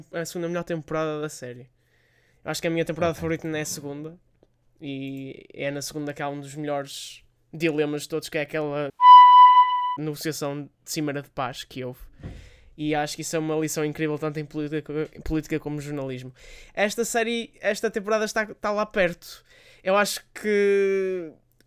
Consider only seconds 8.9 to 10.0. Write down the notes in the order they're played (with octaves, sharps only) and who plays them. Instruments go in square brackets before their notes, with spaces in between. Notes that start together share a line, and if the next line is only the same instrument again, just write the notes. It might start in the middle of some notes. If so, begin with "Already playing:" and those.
[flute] B5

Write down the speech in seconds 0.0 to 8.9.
a segunda melhor temporada da série. Eu acho que a minha temporada okay. favorita não é a segunda. E é na segunda que há um dos melhores dilemas de todos, que é aquela